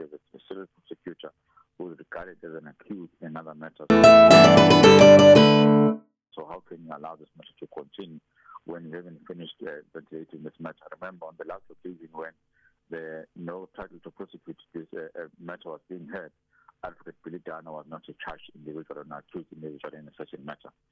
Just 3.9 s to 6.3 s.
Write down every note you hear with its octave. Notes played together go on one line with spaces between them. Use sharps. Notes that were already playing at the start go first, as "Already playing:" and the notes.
Already playing: E2 E3 A3
E5
G2 E3 B3 D4 E5
D5
B4
B4
G2 D3 G3 D4 A4
D5
D5
D3 A3 B4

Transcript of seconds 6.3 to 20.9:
So how can you allow this matter to continue when you haven't finished uh, ventilating this matter? Remember, on the last occasion when the no title to prosecute this uh, uh, matter was being heard, Billy Downer was not a charged individual or an accused individual in such a matter.